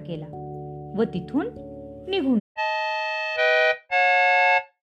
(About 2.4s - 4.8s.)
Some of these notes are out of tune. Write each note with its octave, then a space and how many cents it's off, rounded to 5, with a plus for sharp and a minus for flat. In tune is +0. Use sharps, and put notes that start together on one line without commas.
D#5 +15 A5 -15
B4 +0 D#5 +20 G5 -5
C#5 -10 F#5 -40 A5 +0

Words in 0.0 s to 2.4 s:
केला व तिथून निघून